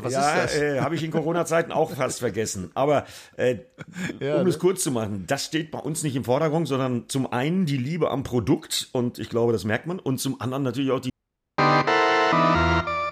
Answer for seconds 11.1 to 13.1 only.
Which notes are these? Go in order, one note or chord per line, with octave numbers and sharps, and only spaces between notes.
D3 B3 D#4 G4 C6
E4 A4 A#4 C5 F#5
E3 B3 D4 D#4
E2 F4 A#5
D5